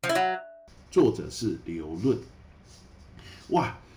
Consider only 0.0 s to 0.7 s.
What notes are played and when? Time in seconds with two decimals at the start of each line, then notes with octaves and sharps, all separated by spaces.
0.04 F3
0.09 E4
0.15 F#3